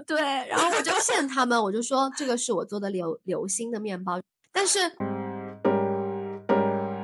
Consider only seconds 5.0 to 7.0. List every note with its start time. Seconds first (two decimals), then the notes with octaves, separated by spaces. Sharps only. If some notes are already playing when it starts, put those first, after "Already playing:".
Already playing: G#2 G3 C4
5.65 G#2 G3 C#4 G4 A#4
6.49 G#2 G3 C#4 G4 A#4